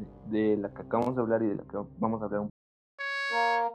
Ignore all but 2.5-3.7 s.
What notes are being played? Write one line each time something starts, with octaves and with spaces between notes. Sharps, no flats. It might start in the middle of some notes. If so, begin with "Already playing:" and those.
C#5
A#3 A#4